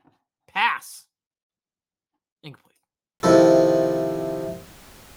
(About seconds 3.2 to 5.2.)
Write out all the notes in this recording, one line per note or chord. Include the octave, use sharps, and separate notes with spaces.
C3 D#3 F3 E4 A4